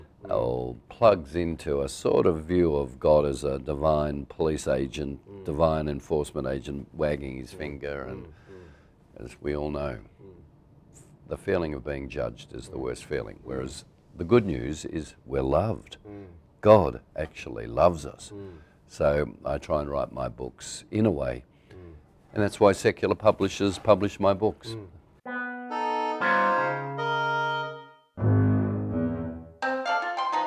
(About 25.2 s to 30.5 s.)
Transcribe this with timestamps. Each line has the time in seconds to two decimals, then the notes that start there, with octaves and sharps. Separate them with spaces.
25.26 B3
25.70 D#4 A4
26.20 G3 B3 C#4 D#4 F4 C5
26.58 C#3
26.98 A#4 D#5
28.18 G#1
28.90 E2
29.62 C4
29.86 A4 D5 F5
30.02 F4
30.17 G5 C6
30.32 F3 D#4 B4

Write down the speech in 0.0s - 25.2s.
or plugs into a sort of view of God as a divine police agent, divine enforcement agent wagging his finger, and as we all know, the feeling of being judged is the worst feeling. Whereas the good news is we're loved. God actually loves us. So I try and write my books in a way. And that's why secular publishers publish my books.